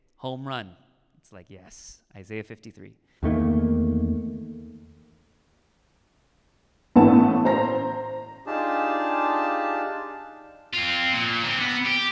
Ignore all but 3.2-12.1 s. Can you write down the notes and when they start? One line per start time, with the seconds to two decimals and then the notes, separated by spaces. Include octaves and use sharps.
3.23 E2 D#3 A3 A#3
6.96 A1 A2 E3 A3 B3 A5
7.45 C5 A#5 A#6
8.47 D4 D#4 F4 G4 G#4 A5
10.74 C4 F4
11.12 A#2
11.42 D3 C4
11.60 B3
11.85 G4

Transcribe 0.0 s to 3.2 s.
Home run. It's like, yes, Isaiah 53.